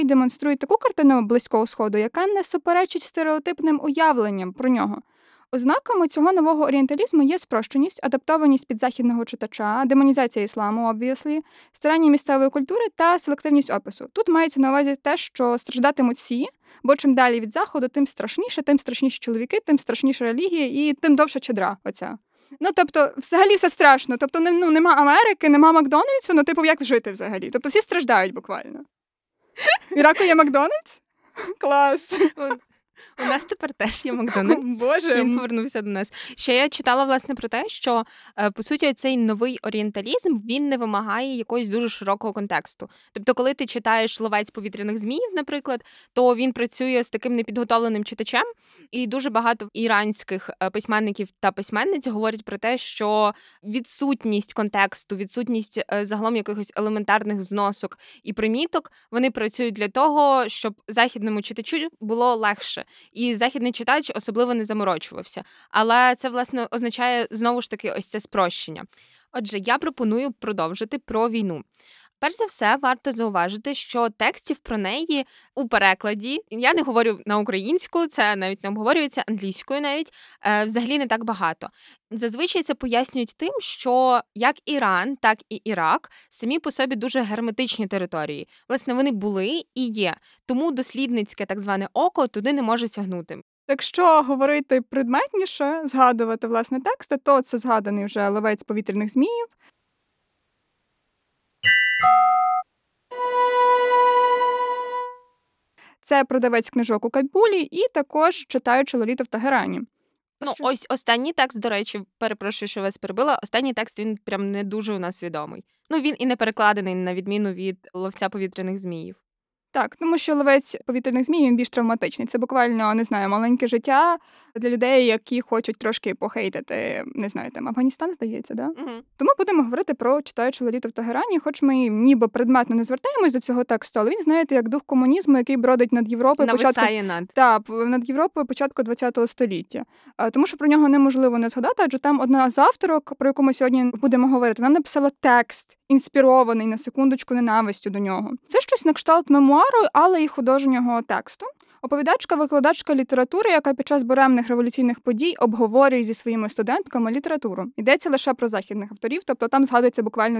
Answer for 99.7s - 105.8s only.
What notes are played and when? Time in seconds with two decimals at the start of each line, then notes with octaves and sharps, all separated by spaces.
101.63 G6 A6 B6 F7 F#7
102.00 F#5 D#6 E6 C7
103.18 B4 B5